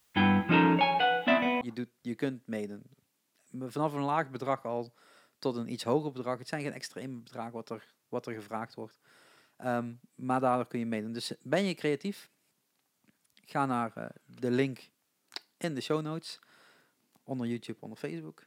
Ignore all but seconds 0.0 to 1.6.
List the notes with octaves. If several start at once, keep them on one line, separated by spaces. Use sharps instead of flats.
G2 B3 E4 G5
F3 C#4 D#4 A4 A#4
C#5 G#5
B4 F#5
B3 C4 E4 D5 E5
B3